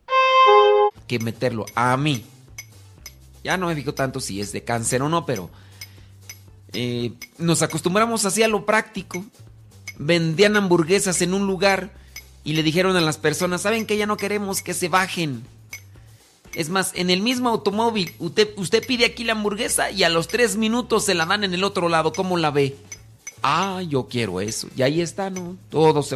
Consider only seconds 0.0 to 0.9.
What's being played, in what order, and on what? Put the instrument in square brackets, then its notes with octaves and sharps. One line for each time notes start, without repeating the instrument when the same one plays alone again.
[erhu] C5
[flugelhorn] G#4